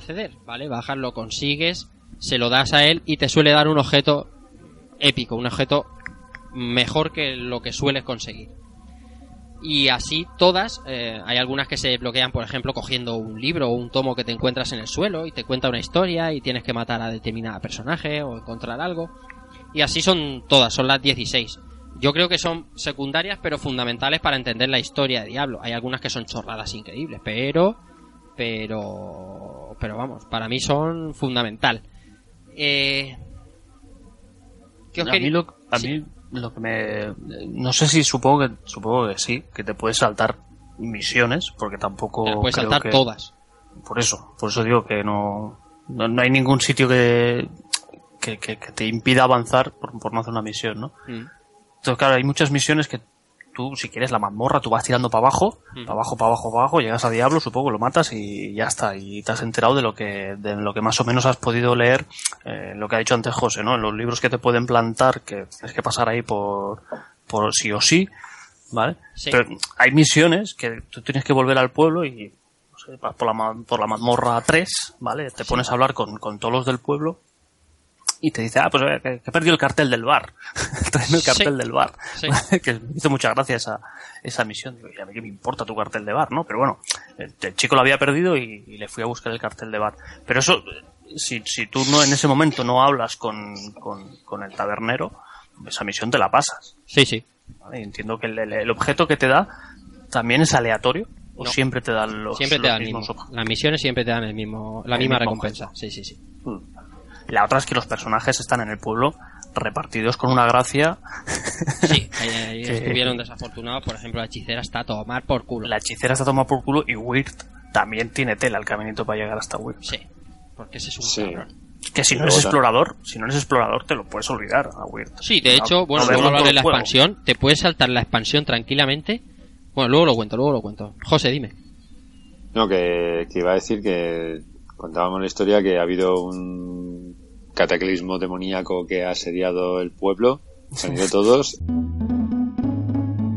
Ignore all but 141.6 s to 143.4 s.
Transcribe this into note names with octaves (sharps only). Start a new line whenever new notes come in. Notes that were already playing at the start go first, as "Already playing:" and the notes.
Already playing: E2
B3
A3
B3
A3
B3
B3
G#2 C#4
B3
C#4
A3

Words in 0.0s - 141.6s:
acceder, ¿vale? Bajas, lo consigues, se lo das a él y te suele dar un objeto épico, un objeto mejor que lo que sueles conseguir. Y así todas, eh, hay algunas que se bloquean, por ejemplo, cogiendo un libro o un tomo que te encuentras en el suelo y te cuenta una historia y tienes que matar a determinado personaje o encontrar algo. Y así son todas, son las 16. Yo creo que son secundarias pero fundamentales para entender la historia de Diablo. Hay algunas que son chorradas increíbles, pero... Pero... Pero vamos, para mí son fundamental. Eh, ¿Qué os a mí, lo, a Sí. mí lo que me... No sé si supongo que supongo que sí, que te puedes saltar misiones, porque tampoco... Te puedes creo saltar que- todas. Por eso, por eso digo que no, no, no hay ningún sitio que, que, que- que te impida avanzar por, por no hacer una misión, ¿no? Mm. Entonces, claro, hay muchas misiones que tú, si quieres la mazmorra, tú vas tirando para abajo, Mm. para abajo, para abajo, para abajo, llegas a Diablo, supongo, lo matas y ya está. Y te has enterado de lo que, de lo que más o menos has podido leer, eh, lo que ha dicho antes José, ¿no? En los libros que te pueden plantar, que tienes que pasar ahí por, por sí o sí, ¿vale? Sí. Pero hay misiones que tú tienes que volver al pueblo y, no sé, vas por la, por la mazmorra 3, ¿vale? Te pones a hablar con, con todos los del pueblo y te dice, ah, pues eh, que, que he perdido el cartel del bar. Tráeme el Sí. cartel del bar. Sí. que me hizo mucha gracia esa, esa misión. Digo, y a mí qué me importa tu cartel de bar, ¿no? Pero bueno, el, el chico lo había perdido y, y le fui a buscar el cartel de bar. Pero eso, si, si tú no en ese momento no hablas con, con, con el tabernero, esa misión te la pasas. Sí, sí. ¿vale? Entiendo que el, el- el objeto que te da también es aleatorio. O No. siempre te dan los, Siempre te los dan mismos mismo. objetos. Las misiones siempre te dan el mismo, la misma mismo recompensa. Sí, sí, sí. La otra es que los personajes están en el pueblo repartidos con una gracia. Sí, ahí, ahí Que- estuvieron desafortunados. Por ejemplo, la hechicera está a tomar por culo. La hechicera está tomada por culo y Weird también tiene tela el caminito para llegar hasta Weird. Sí, porque ese es un Sí. cabrón. Que si no eres explorador, si no eres explorador, te lo puedes olvidar a Weird. Sí, de No- hecho, bueno, no luego verlo hablaré de la juego. expansión. Te puedes saltar la expansión tranquilamente. Bueno, luego lo cuento, luego lo cuento. José, dime. No, que, que iba a decir que contábamos la historia que ha habido un cataclismo demoníaco que ha asediado el pueblo. Se han ido todos,